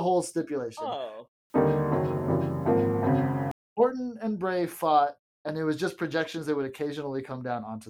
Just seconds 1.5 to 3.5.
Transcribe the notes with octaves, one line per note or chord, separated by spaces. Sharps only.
D#2 D3 G3 A#3 D#4
F#1 F#2 D#3 F#3
F#2 C#3 E3 G3
G#1 G#2 F3 A#3
G#1 F#2 C#3